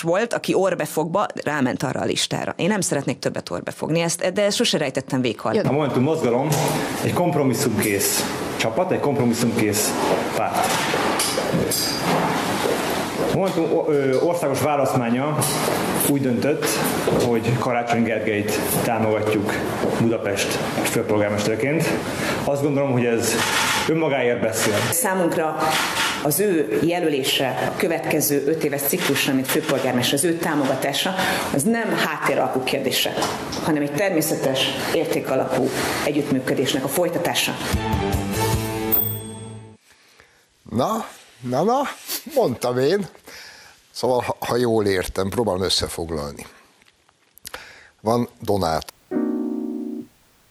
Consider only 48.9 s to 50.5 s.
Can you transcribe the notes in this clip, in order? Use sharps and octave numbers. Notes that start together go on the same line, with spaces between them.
A#3 C4 D4 D#4 F#4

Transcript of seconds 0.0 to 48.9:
volt, aki orbefogva ráment arra a listára. Én nem szeretnék többet orbefogni, ezt, de ezt sose rejtettem véghal. A Momentum mozgalom egy kompromisszumkész csapat, egy kompromisszumkész párt. A Momentum országos választmánya úgy döntött, hogy Karácsony Gergelyt támogatjuk Budapest főpolgármestereként. Azt gondolom, hogy ez önmagáért beszél. Számunkra az ő jelölése a következő öt éves ciklusra, mint főpolgármester, az ő támogatása, az nem háttéralapú kérdése, hanem egy természetes, értékalapú együttműködésnek a folytatása. Na, na, na, mondtam én. Szóval, ha, ha jól értem, próbálom összefoglalni. Van Donát